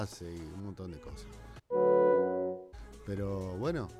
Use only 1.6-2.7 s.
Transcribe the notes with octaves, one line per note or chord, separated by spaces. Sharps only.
D2 D3 F#3 B4
F#2 F#3